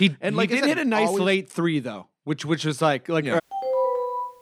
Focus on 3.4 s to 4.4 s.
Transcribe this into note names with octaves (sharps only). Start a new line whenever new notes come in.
G5
C5
B5
B4
B5